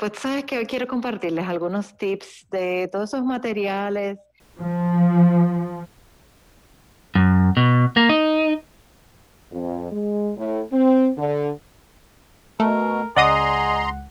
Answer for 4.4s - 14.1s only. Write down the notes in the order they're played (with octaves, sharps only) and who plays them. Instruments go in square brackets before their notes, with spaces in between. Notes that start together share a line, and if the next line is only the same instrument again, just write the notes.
[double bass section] F3
[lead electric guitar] F#2
B2
A#3
D#4
[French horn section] F2
G#3
A2
C4
D3
[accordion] B2 [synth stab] A3 [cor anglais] A#4
[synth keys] C#2 F#5 [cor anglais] G#4 [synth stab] D5 D#5 D#6 [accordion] A#5 C6